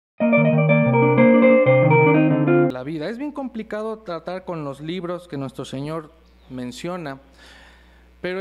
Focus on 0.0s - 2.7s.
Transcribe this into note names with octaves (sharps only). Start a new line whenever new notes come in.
A#3 D#5
D#3 D5
D#5
D#3
D5
A#3 D5
C3
A#4
D4
A#3 C5
D4
C5
D4
C3 C5
D#3
A#4
D#3
D4
C4 D#4
D3 D#4
C4 F4